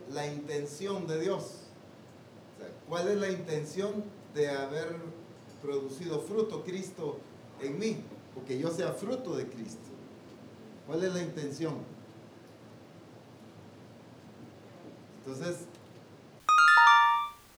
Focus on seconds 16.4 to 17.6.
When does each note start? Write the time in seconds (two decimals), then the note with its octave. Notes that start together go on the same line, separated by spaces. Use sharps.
16.49 D#6
16.58 F6
16.68 A6
16.77 A#5
16.87 D6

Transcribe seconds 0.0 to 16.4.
la intención de Dios. ¿Cuál es la intención de haber producido fruto Cristo en mí? O que yo sea fruto de Cristo. ¿Cuál es la intención? Entonces,